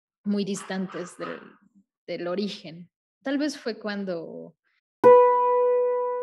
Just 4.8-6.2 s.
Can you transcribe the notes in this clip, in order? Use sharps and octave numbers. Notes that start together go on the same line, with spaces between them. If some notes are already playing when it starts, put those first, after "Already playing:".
B4